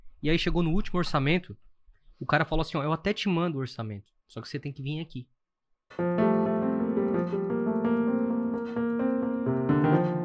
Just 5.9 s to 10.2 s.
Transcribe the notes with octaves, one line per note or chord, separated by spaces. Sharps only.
F3
A3
G3
A3
C4
A#3
G3
F3
G3
A#3
A3
A#3
C4
A#3
A#3
A#3
C4
A#3
C3
D3
D#3
F3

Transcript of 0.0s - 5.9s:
E aí chegou no último orçamento, o cara falou assim, ó, eu até te mando o orçamento, só que você tem que vir aqui.